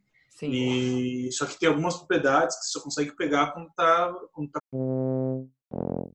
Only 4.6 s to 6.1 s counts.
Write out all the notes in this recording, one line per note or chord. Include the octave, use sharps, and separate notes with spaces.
C3
F1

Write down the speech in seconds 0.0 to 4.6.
Sim. E só que tem algumas propriedades que você só consegue pegar quando tá, quando tá